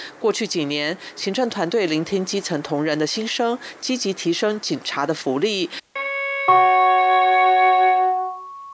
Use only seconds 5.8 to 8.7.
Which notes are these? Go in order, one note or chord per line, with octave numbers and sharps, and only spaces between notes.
C#5
F#4 C#6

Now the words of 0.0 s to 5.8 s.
过去几年，行政团队聆听基层同仁的心声，积极提升警察的福利。